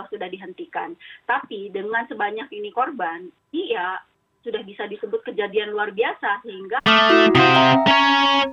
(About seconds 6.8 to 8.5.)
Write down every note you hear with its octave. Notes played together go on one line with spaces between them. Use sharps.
A3 D6 D#6 F6
E4 F#4
C3 C5 F5 F#5 D#6
E5 G5 A#5
C#4 C#5 A#5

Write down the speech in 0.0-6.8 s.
sudah dihentikan. Tapi dengan sebanyak ini korban, iya sudah bisa disebut kejadian luar biasa. Sehingga